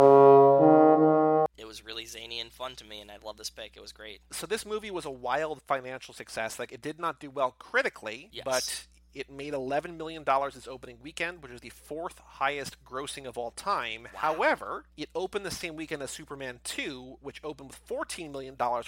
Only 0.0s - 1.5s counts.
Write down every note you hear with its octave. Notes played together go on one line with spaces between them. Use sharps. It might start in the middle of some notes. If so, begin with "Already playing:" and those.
Already playing: C#3
D#3
D#3